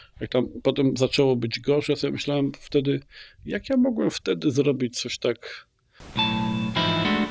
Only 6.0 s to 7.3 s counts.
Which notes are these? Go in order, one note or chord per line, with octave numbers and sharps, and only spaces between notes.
B1 A2 A5
G#2 E3 F3 D#4 E4
G#3 A3 D4 F#4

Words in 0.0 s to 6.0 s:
jak tam potem zaczęło być gorzej, ja sobie myślałem wtedy, jak ja mogłem wtedy zrobić coś tak